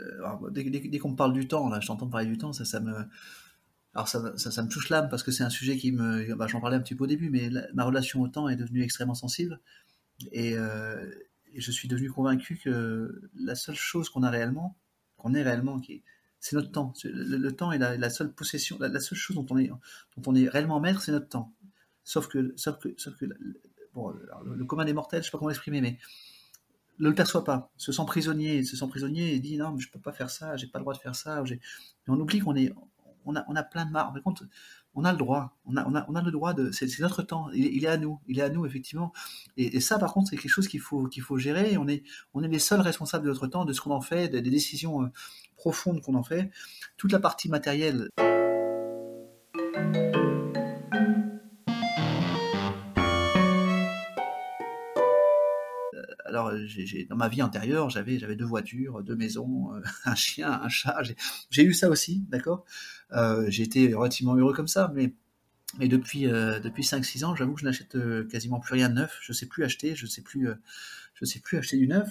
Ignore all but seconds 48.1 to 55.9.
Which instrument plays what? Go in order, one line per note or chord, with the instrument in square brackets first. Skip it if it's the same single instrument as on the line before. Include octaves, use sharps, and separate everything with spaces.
[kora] A#2 C#4 A4 E5
[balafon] E4 C5
D#3 G#3 F#4 D5
B4 D#5
D3 F3 C4 E4 G#4 A4
A#3 C#5
G#3 A3 G#4 C5 F5
[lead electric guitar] A#3
F5
A#2 D#3
F2
A#4
G2
[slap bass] F2 [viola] D5 C#6
[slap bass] F#3
[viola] E5
[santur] F#5 G5 A#5
A#4
B4 D5